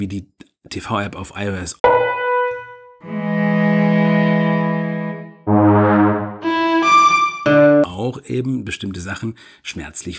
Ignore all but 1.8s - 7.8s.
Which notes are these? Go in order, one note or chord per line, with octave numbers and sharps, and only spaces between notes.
B4
E3 G#3
G#2
E4
D6
D3